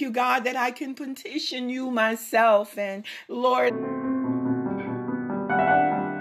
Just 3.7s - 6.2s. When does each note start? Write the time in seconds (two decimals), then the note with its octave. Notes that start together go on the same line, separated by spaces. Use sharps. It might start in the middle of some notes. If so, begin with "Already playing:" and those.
Already playing: B2 A3 C4
3.83 C4
4.04 C4
4.24 B2
4.45 B2
4.66 G3
4.87 B2
5.08 B3
5.30 G3
5.49 G3 F#5
5.59 E5
5.67 D4 F#5
5.92 G3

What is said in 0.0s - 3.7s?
you, God, that I can petition you myself. And Lord,